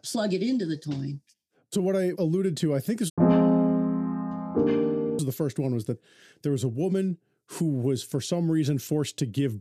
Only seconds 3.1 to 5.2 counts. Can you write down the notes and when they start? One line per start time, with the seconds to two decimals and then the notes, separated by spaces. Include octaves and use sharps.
3.18 F3 G#3 C4
4.55 D#3 A#3 D4 G4